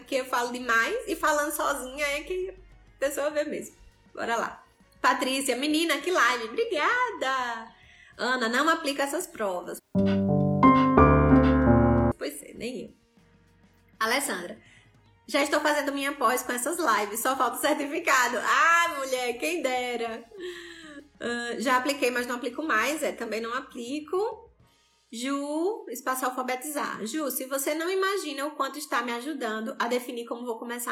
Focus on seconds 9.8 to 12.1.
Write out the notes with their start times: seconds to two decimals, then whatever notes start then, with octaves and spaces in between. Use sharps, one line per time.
9.95 G2
10.29 D3
10.63 C4 C6
10.97 D2 D6
11.31 C4
11.66 A#2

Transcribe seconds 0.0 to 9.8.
Porque eu falo demais e falando sozinha é que a pessoa vê mesmo. Bora lá. Patrícia, menina, que live. Obrigada. Ana, não aplica essas provas.